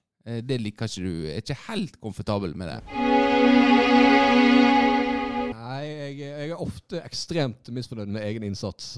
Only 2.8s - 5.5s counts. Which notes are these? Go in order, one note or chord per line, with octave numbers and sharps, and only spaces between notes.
B3 C#4 G#4